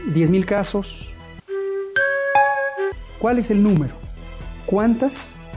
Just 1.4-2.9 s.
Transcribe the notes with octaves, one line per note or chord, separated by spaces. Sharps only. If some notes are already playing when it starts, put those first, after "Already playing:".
G4
C#5 G6
G#5
G4